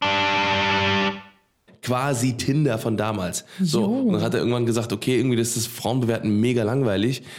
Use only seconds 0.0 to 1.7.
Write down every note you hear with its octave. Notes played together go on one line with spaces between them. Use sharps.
G3 D4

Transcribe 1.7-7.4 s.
Quasi Tinder von damals. So. Jo. Und dann hat er irgendwann gesagt, okay, irgendwie das ist Frauenbewerten mega langweilig.